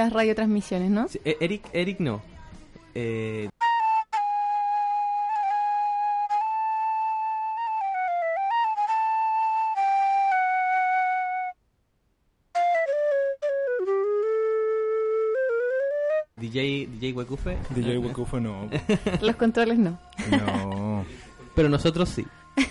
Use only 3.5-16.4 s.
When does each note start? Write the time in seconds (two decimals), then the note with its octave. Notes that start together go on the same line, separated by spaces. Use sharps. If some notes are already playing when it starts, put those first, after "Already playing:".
3.61 A#5
3.80 A5
4.13 A5
4.17 G#5
5.29 A5
5.36 G#5
5.43 G5
5.51 G#5
6.30 G#5
6.41 A5
7.57 A#5
7.67 A5
7.81 G5
7.94 F#5
8.08 F5
8.22 E5
8.37 G5
8.51 A#5
8.64 A5
8.76 G#5
8.88 A5
9.76 G5
10.32 F#5
12.55 F5
12.75 E5
12.87 C#5
12.93 D5
13.12 C#5
13.42 D5
13.49 C#5
13.67 B4
13.79 F#4
13.86 G4
14.04 G#4
14.23 A4
15.35 C5
15.49 A#4
15.60 B4
15.70 C5
15.80 C#5
15.91 D5
16.10 D#5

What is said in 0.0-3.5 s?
las radiotransmisiones, ¿no? Sí, eh, Eric, Eric no. Eh,